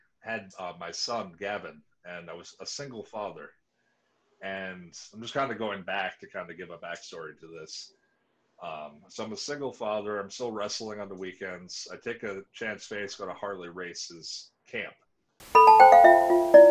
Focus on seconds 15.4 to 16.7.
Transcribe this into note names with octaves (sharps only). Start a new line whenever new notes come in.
A4 B5
A5
C5 G5
F5
F4 E5
F4
E4 D5